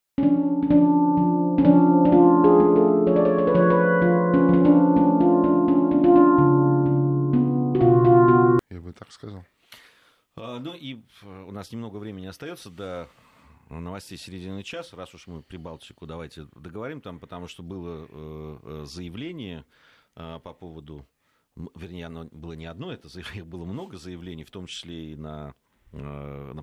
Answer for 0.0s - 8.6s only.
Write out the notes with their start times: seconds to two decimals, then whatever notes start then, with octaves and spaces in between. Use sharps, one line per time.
0.18 C#4
0.23 F3 D4
0.63 C#4
0.70 F3 D4
1.17 F3
1.58 C#4
1.65 F3 D4
2.05 D4
2.12 A3 F4
2.44 G#4
2.60 A3
2.76 A4
3.07 F3 C#5
3.16 D5
3.25 C#5
3.38 C#5
3.47 B4
3.55 F3 C#5
3.70 B4
4.02 F3 F4
4.34 C#4
4.49 F3 C#4
4.65 D4
4.96 A3 C#4
5.21 F4
5.44 F3 D4
5.68 C#4
5.91 B3 D4
6.04 F4
6.16 D4
6.38 C#3
6.86 C#3
7.33 B3
7.75 F#4
7.81 B2 F4
8.05 F4
8.28 B3 F#4